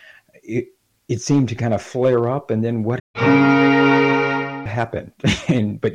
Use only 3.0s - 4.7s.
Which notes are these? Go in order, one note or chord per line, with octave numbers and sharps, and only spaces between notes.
C#3 A#4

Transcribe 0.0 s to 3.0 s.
it, it seemed to kind of flare up and then what